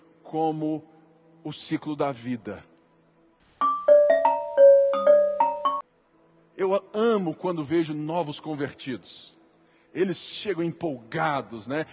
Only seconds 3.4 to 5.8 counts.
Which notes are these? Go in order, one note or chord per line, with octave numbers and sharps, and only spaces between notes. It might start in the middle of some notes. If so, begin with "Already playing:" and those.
D6
D5
E5
A#5
C#5
D#6
D5
A#5
C#6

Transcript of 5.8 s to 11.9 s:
Eu amo quando vejo novos convertidos. Eles chegam empolgados, né?